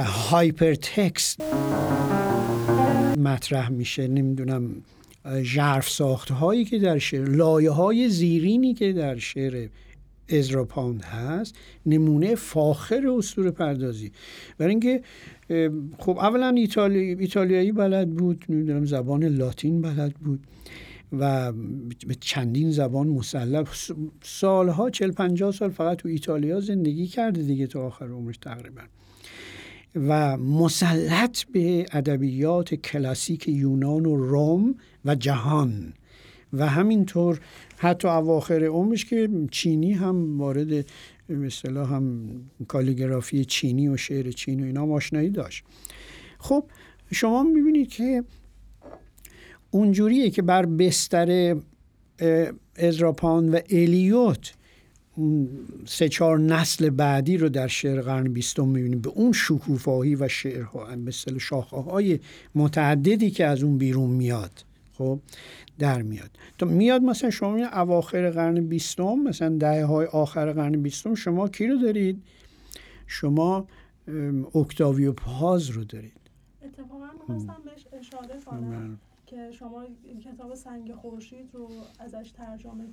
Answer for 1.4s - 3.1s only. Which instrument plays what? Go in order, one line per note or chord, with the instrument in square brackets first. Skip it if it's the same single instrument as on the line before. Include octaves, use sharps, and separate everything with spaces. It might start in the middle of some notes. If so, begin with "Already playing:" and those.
Already playing: [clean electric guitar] D#4
[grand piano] C#3
G1
C#3
G3
A#2
A#2
A#2
[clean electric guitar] C4
[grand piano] A#2 [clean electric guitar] C#4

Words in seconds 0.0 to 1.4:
هایپر تکست